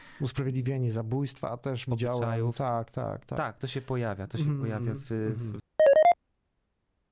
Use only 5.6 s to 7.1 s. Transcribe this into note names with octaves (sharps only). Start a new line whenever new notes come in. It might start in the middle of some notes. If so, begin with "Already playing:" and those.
D#5
C#5
D#5
F5